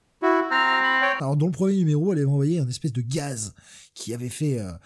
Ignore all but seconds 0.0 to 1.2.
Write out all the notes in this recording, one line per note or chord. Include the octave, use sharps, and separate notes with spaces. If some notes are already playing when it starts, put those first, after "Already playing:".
E4 F#4
C4 A#5 F6
B5
C#5 G5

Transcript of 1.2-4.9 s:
Alors dans le premier numéro, elle avait envoyé un espèce de gaz qui avait fait,